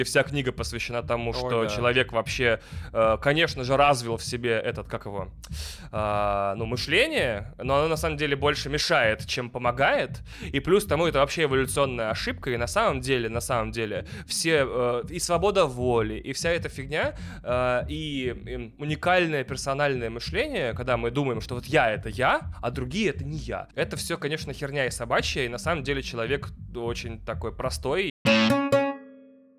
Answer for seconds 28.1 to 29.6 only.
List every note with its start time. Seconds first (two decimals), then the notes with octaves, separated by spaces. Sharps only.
28.26 A2 C#4
28.50 C#4
28.72 C#4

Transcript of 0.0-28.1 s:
вся книга посвящена тому, Ой, что да. человек вообще, э, конечно же, развил в себе этот, как его, э, ну, мышление, но оно на самом деле больше мешает, чем помогает, и плюс тому это вообще эволюционная ошибка, и на самом деле, на самом деле, все, э, и свобода воли, и вся эта фигня, э, и, и уникальное персональное мышление, когда мы думаем, что вот я— это я, а другие— это не я. Это все, конечно, конечно, херня и собачья, и на самом деле человек очень такой простой,